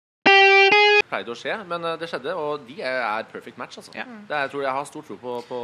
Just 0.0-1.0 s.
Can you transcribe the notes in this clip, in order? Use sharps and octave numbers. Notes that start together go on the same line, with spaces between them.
G4
G#4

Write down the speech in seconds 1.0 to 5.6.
pleid å skje, men det skjedde, og de er, er perfect match. Altså. Ja. Det er, jeg tror jeg har stor tro på, på